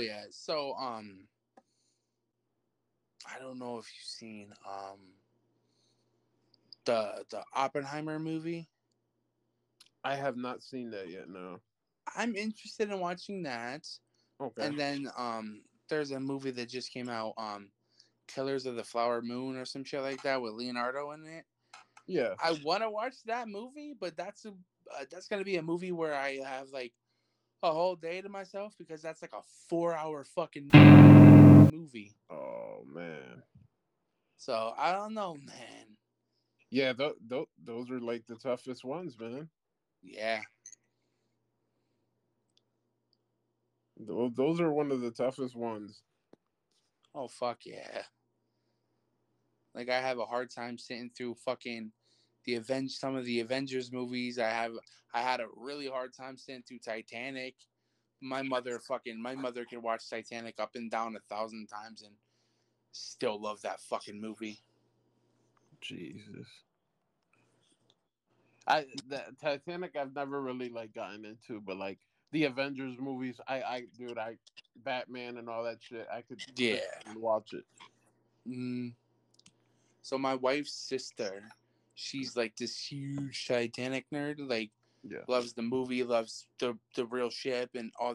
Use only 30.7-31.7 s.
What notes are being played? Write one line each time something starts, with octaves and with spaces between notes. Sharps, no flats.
G#2 D3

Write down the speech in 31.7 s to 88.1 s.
movie. Oh man. So, I don't know, man. Yeah. Th- th- those are like the toughest ones, man. Yeah. Th- those are one of the toughest ones. Oh fuck yeah. Like I have a hard time sitting through fucking the Avenge some of the Avengers movies. I have I had a really hard time sitting through Titanic. My mother fucking my mother could watch Titanic up and down a thousand times and still love that fucking movie. Jesus. I the Titanic I've never really like gotten into, but like the Avengers movies, I I dude, I Batman and all that shit, I could Yeah. and watch it. Mm. So my wife's sister, she's like this huge Titanic nerd, like Yeah. loves the movie, loves the the real ship and all